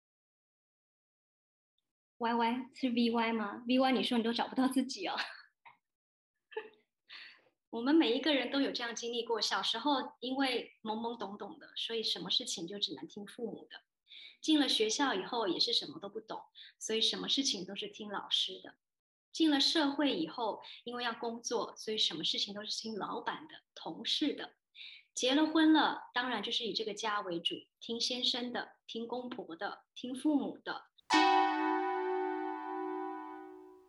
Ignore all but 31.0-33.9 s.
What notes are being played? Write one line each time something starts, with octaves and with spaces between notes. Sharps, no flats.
D#4 F#4 G5 A5 B5